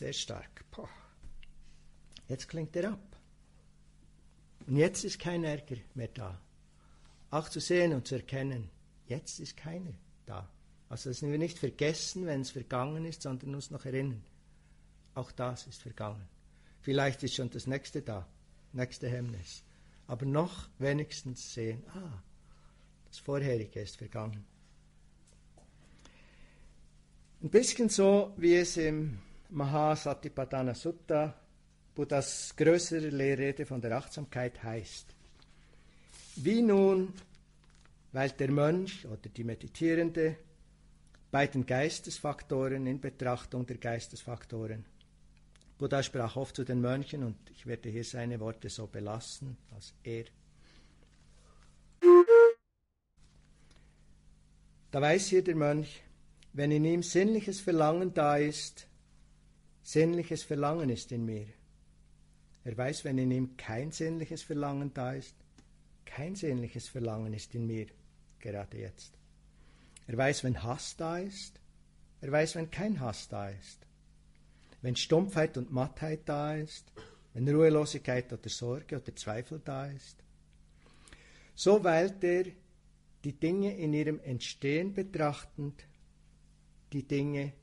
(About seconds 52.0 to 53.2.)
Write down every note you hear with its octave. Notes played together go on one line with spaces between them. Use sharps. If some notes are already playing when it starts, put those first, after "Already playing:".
F4
A#4